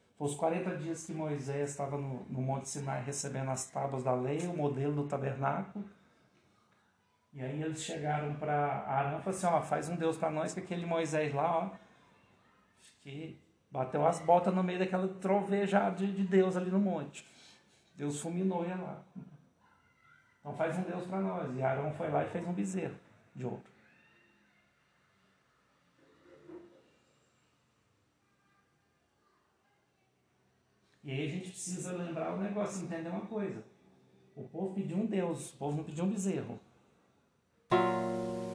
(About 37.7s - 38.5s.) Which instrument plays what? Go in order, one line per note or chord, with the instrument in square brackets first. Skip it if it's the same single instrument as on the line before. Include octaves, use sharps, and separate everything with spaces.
[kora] A#2 F#3 F4 E5